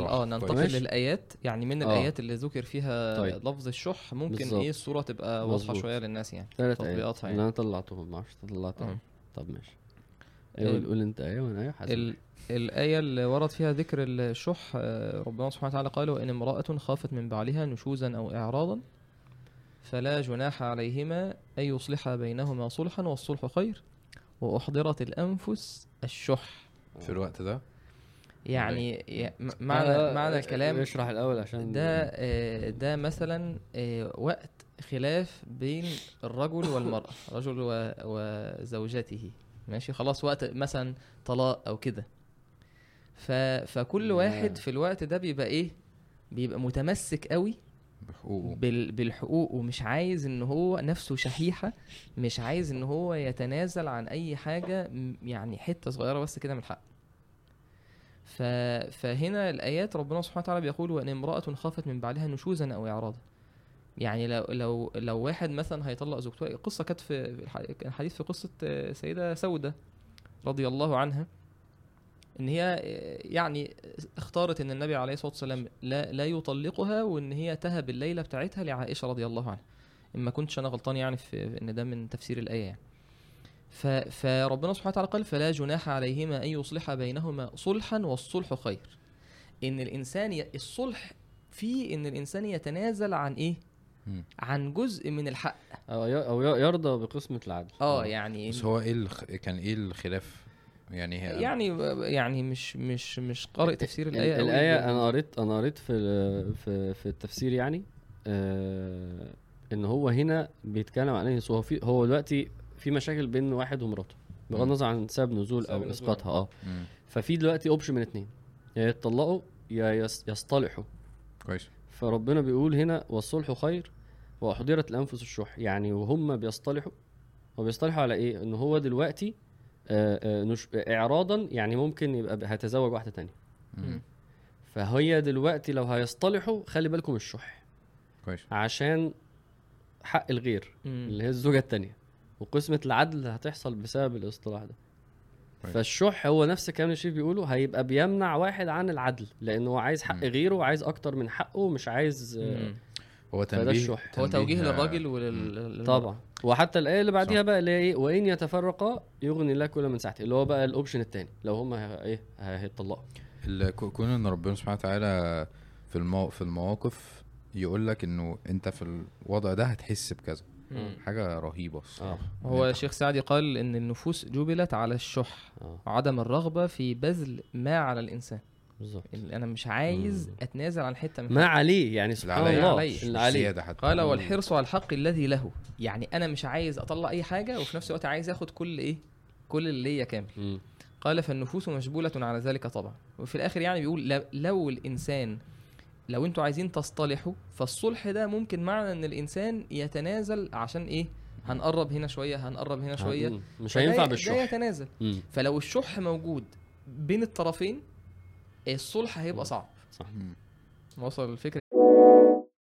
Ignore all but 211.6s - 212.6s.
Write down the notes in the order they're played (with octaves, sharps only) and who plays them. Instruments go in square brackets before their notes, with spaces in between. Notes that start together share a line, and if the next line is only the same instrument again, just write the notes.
[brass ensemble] A3 B3 D4 D#4 F#4 B4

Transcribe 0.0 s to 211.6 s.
آه ننتقل. ماشي. للآيات يعني من آه. الآيات اللي ذكر فيها طيب. لفظ الشح ممكن بالظبط. إيه الصورة تبقى واضحة. شوية للناس يعني ثلاث تطبيقاتها ايات يعني. أنا طلعتهم ما أعرفش طلعتهم آه. طب ماشي أيوه ال- قول أنت أيوه وأنا حسب ال... الآية اللي ورد فيها ذكر الشح آه، ربنا سبحانه وتعالى قال وإن امرأة خافت من بعلها نشوزا أو إعراضا فلا جناح عليهما أن يصلحا بينهما صلحا والصلح خير وأحضرت الأنفس الشح في الوقت ده؟ يعني معنى آه، معنى الكلام اشرح الأول عشان ده آه، ده مثلا آه، وقت خلاف بين الرجل والمرأة رجل و- وزوجته ماشي؟ خلاص وقت مثلا طلاق أو كده. فكل آه. واحد في الوقت ده بيبقى إيه؟ بيبقى متمسك قوي بحقوقه. بال بالحقوق ومش عايز إن هو نفسه شحيحة مش عايز إن هو يتنازل عن أي حاجة م- يعني حتة صغيرة بس كده من الحق. ف... فهنا الآيات ربنا سبحانه وتعالى بيقول وإن امرأة خافت من بعلها نشوزا أو اعراضا. يعني لو لو لو واحد مثلا هيطلق زوجته القصة كانت في الح- كان حديث في قصة آه، سيدة سودة رضي الله عنها. إن هي آه، يعني اختارت إن النبي عليه الصلاة والسلام لا لا يطلقها وإن هي تهب الليلة بتاعتها لعائشة رضي الله عنها. اما كنتش أنا غلطان يعني في إن ده من تفسير الآية يعني. ف فربنا سبحانه وتعالى قال فلا جناح عليهما أن يصلح بينهما صلحا والصلح خير. إن الإنسان ي... الصلح في إن الإنسان يتنازل عن إيه. عن جزء من الحق. أو ي- أو ي- يرضى بقسمة العدل. آه يعني بس هو إيه الخ... كان إيه الخلاف؟ يعني هي يعني يعني مش مش مش قارئ تفسير الآية ال- أوي. الآية أنا قريت أنا قريت في ال- في في التفسير يعني آه إن هو هنا بيتكلم عن إيه هو في هو دلوقتي في مشاكل بين واحد ومراته بغض. النظر عن سبب نزول سبب أو نزول. إسقاطها أه مم. ففي دلوقتي أوبشن من اتنين يا يتطلقوا يا يس- يصطلحوا كويس فربنا بيقول هنا والصلح خير وأحضرت الأنفس الشح يعني وهم بيصطلحوا هو بيصطلحوا على إيه؟ إن هو دلوقتي آه آه نش... إعراضا يعني ممكن يبقى هيتزوج واحدة تانية مم. فهي دلوقتي لو هيصطلحوا خلي بالكم الشح كويس عشان حق الغير مم. اللي هي الزوجة التانية وقسمة العدل هتحصل بسبب الاصطلاح ده كويس. فالشح هو نفس الكلام اللي الشيخ بيقوله هيبقى بيمنع واحد عن العدل لأنه هو عايز حق مم. غيره وعايز أكتر من حقه ومش عايز آه، مم. هو تنبيه. هو توجيه للراجل. ولل طبعا. وحتى الآية اللي بعديها. بقى اللي هي إيه؟ وإن يتفرقا يغني الله كل من سعته اللي هو بقى الاوبشن التاني. لو هم إيه؟ كو- كون إن ربنا سبحانه وتعالى في المو... في المواقف يقول لك إنه أنت في الوضع ده هتحس بكذا. مم. حاجة رهيبة الصراحة. آه. هو أنت- الشيخ سعدي قال إن النفوس جبلت على الشح آه. وعدم الرغبة في بذل ما على الإنسان. بالظبط إن أنا مش عايز مم. أتنازل عن حتة من ما. عليه يعني سبحان الله. اللي مش عليه زيادة حتى قال. والحرص على الحق الذي له يعني أنا مش عايز أطلع أي حاجة وفي نفس الوقت عايز آخد كل إيه كل اللي ليا كامل مم. قال فالنفوس مجبولة على ذلك طبعا وفي الآخر يعني بيقول لو الإنسان لو أنتوا عايزين تصطلحوا فالصلح ده ممكن معنى إن الإنسان يتنازل عشان إيه هنقرب هنا شوية هنقرب هنا شوية مم. مش هينفع ده بالشح يتنازل مم. فلو الشح موجود بين الطرفين الصلح هيبقى صعب. صح. وصل الفكرة.